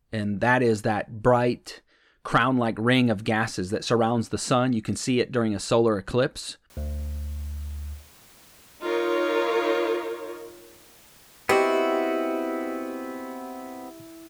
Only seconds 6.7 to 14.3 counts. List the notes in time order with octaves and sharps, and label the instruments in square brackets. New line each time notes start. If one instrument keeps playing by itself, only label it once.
[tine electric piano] D2
[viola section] D#4 F4 A#4 C#5
[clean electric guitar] B3 C4 F#4 [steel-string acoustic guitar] E4 [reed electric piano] G4 D#5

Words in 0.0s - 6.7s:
And that is that bright crown like ring of gases that surrounds the sun. You can see it during a solar eclipse.